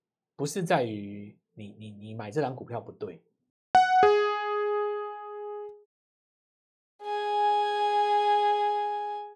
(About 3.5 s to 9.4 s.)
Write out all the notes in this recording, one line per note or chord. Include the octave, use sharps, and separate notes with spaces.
F#5
G#4
G#4 G#5